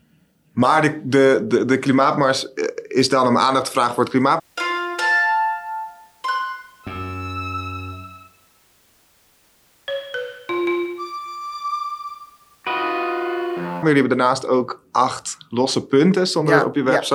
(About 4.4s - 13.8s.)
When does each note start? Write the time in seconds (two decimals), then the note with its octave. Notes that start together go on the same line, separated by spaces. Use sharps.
4.57 F4 F5
4.99 F5 A5
6.24 C6 F#6
6.87 F#2 E6
9.88 C#5
10.14 B4
10.49 F4
10.67 F4
10.98 D6
12.67 F4 F#4 B4 D#5
13.57 F2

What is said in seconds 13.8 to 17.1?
Maar jullie hebben daarnaast ook acht losse punten stonden ja, op je website.